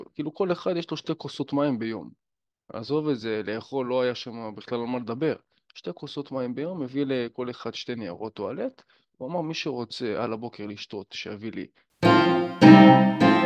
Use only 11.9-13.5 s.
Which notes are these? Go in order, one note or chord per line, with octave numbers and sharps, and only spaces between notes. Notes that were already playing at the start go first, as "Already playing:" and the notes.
F3 C4 F4
C3 G3 C4 D#4
F3 C4 F4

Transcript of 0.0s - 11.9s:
כאילו כל אחד יש לו שתי כוסות מים ביום. עזוב את זה, לאכול לא היה שם בכלל על מה לדבר. שתי כוסות מים ביום, הביא לכל אחד שתי ניירות טואלט. הוא אמר, מי שרוצה על הבוקר לשתות, שיביא לי